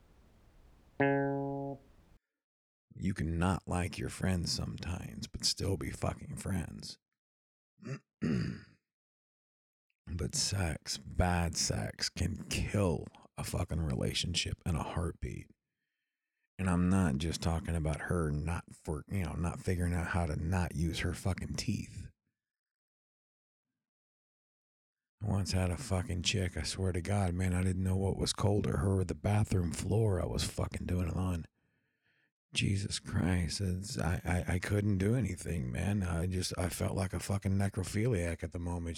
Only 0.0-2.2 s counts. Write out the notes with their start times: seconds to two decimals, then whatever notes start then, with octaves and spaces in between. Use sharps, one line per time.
1.00 C#3